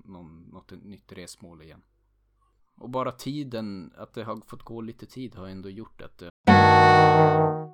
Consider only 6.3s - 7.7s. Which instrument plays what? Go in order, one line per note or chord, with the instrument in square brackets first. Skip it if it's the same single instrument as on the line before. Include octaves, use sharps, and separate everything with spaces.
[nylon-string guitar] G2 A3 F#5 [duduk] D#3 [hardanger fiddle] F#4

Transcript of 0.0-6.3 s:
någon, något nytt resmål igen. Och bara tiden, att det har fått gå lite tid har ändå gjort att det